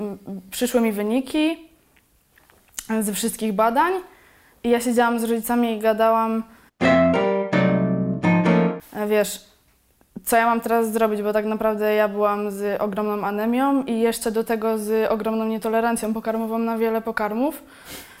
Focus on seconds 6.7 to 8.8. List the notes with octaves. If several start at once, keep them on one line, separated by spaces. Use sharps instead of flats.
F2 C4 G4 A4 C5 E5
G3 A#4
C2 F#3 A3 D#4 D5
G#2 F3 D#4
F3 A3 A#3 C#4 D#4